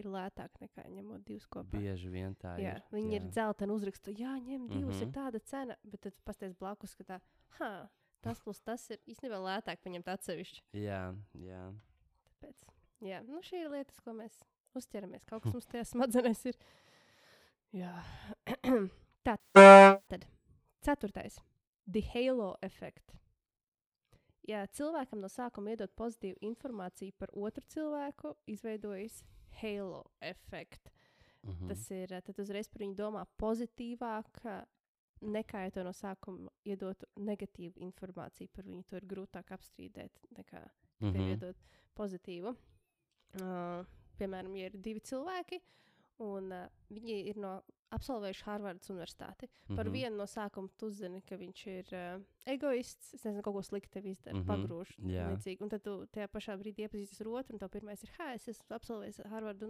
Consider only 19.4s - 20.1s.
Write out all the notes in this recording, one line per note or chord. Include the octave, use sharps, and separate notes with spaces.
G3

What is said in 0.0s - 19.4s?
lētāk nekā ņemot divus kopā. Bieži vien tā Jā, ir. viņi ir dzelteni uzrakstu, jā, ņem divus, mm -hmm. ir tāda cena, bet tad pasties blakus, ka tā, ha, tas plus tas ir īstenībā lētāk paņemt atsevišķi. Jā, jā. Tāpēc, jā, nu šī ir lietas, ko mēs uzķeramies. Kaut kas mums tajā smadzenēs ir. Jā. Tā